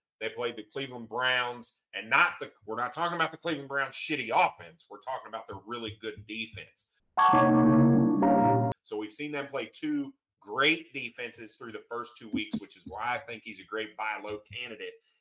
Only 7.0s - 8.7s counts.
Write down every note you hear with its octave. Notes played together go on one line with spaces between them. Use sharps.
F#5 A5 A#5 C#6 D6 G#6
C3 A#3 D#4 C#5
C#3 A#3 E4
G3 C#4 D4
C#4 G4 C#5 F5 A#5
A#2